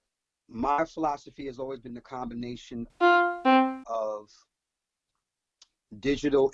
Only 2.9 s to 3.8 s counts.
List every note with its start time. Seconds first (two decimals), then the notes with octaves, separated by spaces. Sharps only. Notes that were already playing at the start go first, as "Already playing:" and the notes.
3.01 F4
3.45 C4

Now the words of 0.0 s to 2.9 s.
my philosophy has always been the combination